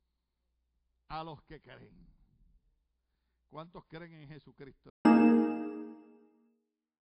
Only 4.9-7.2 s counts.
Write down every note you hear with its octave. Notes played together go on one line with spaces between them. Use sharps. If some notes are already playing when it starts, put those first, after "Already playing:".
A#3 D#4 G#4 E7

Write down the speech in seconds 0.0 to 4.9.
a los que creen. ¿Cuántos creen en Jesucristo?